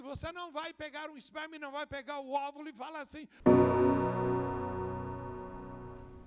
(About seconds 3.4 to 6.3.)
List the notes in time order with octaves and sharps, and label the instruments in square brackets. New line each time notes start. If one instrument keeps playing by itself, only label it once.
[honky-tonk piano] F#2 B2